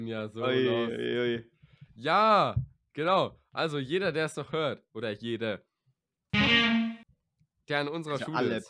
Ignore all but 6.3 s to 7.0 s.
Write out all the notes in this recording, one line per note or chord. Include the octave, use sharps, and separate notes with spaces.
G#3
C#4
A#3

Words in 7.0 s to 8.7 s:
der an unserer Also Schule alle ist.